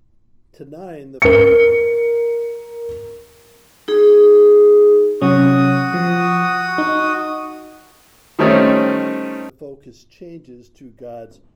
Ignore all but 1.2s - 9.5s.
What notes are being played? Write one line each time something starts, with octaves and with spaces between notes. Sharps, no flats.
A#4 C#7
D#4 G#4
C3 F#3 C#4 F#4 D#6
F3
D#4
D#3 G3 A3 C4 C#4 D#4